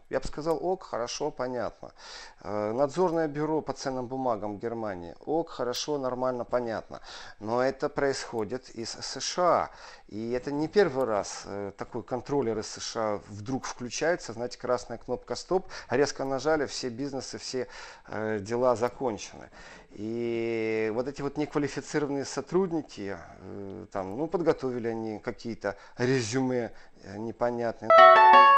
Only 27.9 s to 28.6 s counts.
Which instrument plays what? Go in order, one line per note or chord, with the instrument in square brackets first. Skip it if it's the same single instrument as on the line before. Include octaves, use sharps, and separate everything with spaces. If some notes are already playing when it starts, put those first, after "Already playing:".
Already playing: [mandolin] E5
F#4
A5
C#5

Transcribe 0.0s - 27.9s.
Я бы сказал, ок, хорошо, понятно. А, надзорное бюро по ценным бумагам Германии. Ок, хорошо, нормально, понятно. Но это происходит из США. И это не первый раз э, такой контроллер из США вдруг включается. Знаете, красная кнопка стоп. Резко нажали, все бизнесы, все э, дела закончены. И вот эти вот неквалифицированные сотрудники, э, там, ну, подготовили они какие-то резюме Э, непонятные,